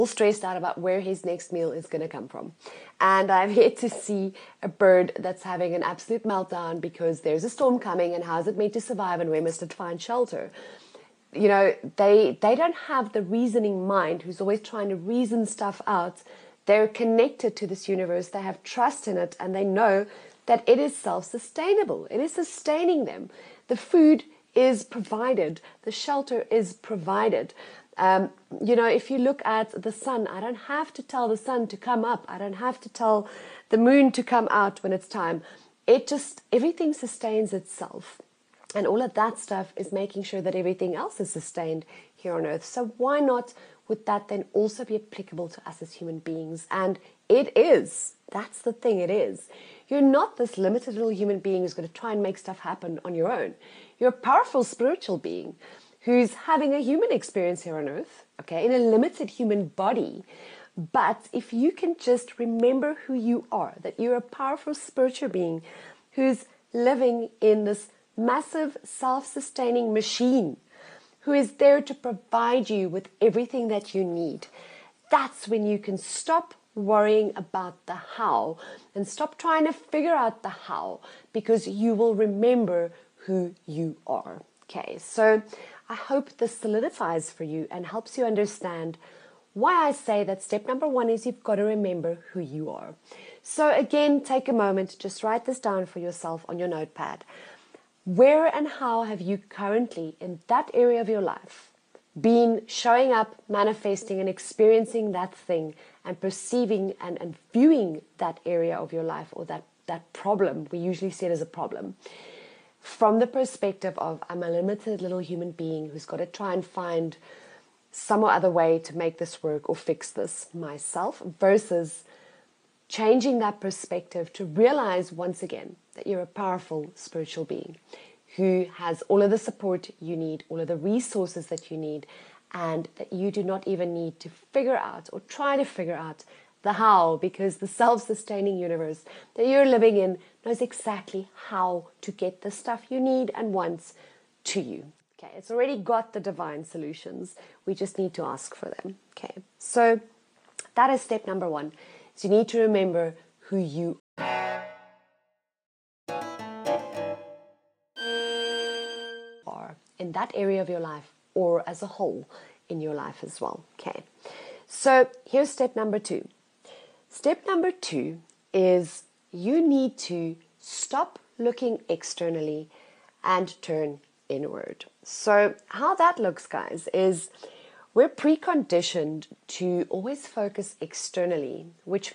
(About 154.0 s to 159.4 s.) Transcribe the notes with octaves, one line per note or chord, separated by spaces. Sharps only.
F#2 B2 F#3
D2 E3 C#4 F5
E4
A3
G#2 C#3 E3 G3 D4 F4
C5
G#2 D3 E3
A#3 G6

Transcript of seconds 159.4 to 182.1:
are in that area of your life or as a whole in your life as well. Okay, so here's step number two. Step number two is you need to stop looking externally and turn inward. So, how that looks, guys, is we're preconditioned to always focus externally, which